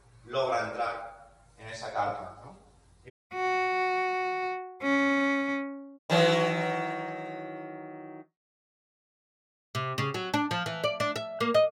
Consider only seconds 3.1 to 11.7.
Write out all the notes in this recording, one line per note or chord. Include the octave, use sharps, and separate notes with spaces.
F#4
C#4
D#3 E3 F#3
C3
C#3
F#3
D4
F3
E3
D5
D4
E5
A#3
D#5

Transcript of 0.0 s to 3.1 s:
logra entrar en esa carpa. ¿no? Y